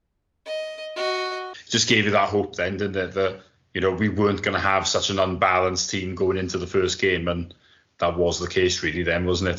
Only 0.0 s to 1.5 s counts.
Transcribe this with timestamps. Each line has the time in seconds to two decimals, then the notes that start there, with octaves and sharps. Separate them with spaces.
0.46 D#5
0.95 F#4 D#5